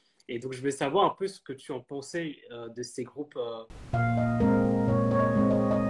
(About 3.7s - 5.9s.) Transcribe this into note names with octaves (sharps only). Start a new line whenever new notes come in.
A#2 F5
D#5
G#3 C4 A#4
A#2 C#5
C#5
D#5
G#3 C4
D#5
D#5